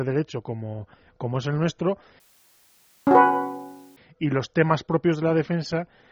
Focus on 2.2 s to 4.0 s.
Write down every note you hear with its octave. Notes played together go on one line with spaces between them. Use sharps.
C#4 F#4 B4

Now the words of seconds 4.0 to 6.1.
y los temas propios de la defensa